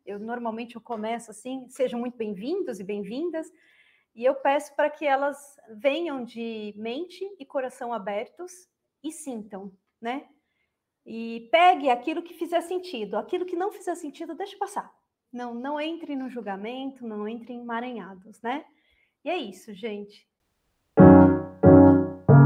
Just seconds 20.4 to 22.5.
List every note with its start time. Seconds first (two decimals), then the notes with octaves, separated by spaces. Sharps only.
20.97 F#2 D#3 F#3 C#4
21.63 F#2 D#3 F#3 C#4
22.29 C#3 A#3